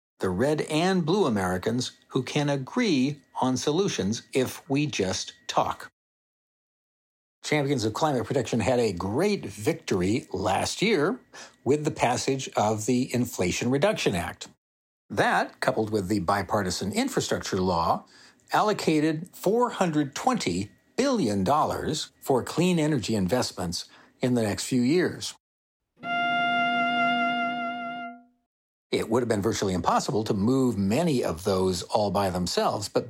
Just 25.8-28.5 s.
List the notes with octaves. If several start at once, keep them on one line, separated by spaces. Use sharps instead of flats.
B3 F5